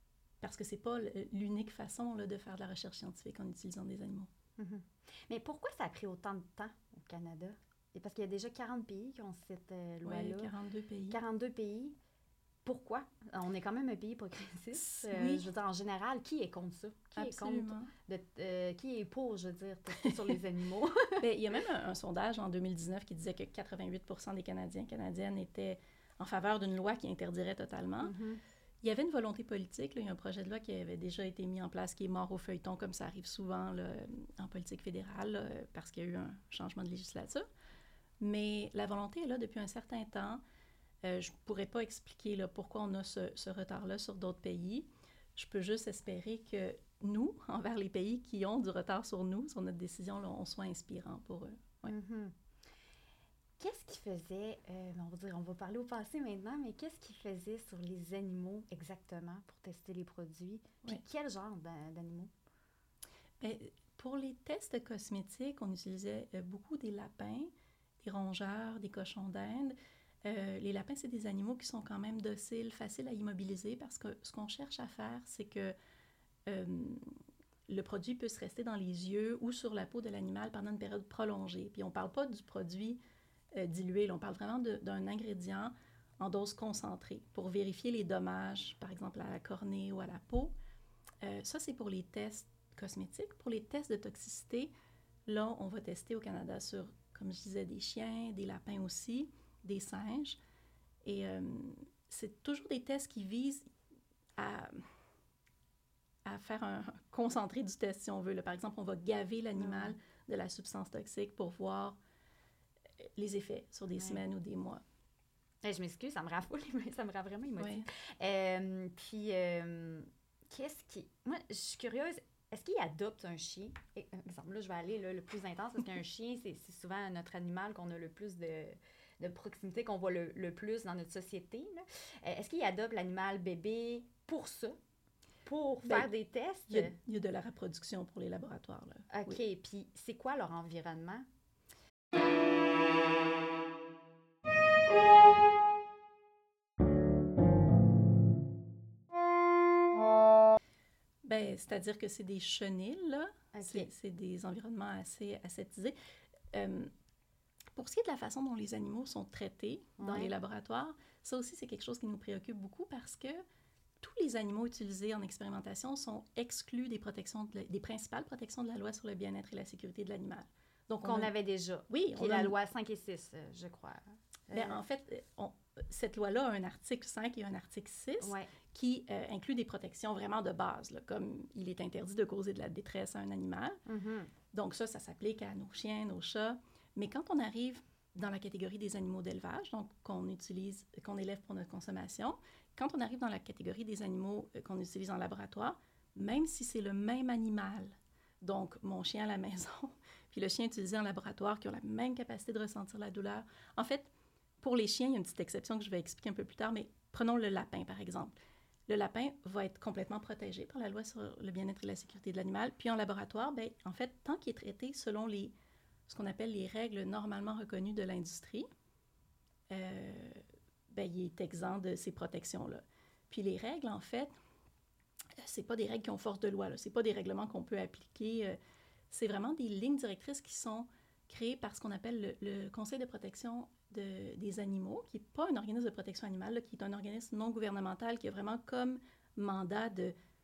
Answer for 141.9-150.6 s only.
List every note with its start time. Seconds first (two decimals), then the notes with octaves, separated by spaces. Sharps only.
142.13 E3 D4 E4 F4
144.48 D#5
144.94 G#4
146.80 D2 F#3
147.38 G1 D#3 F3 C#4
147.68 A2 C#3 E3 F3
149.10 F4
149.94 A3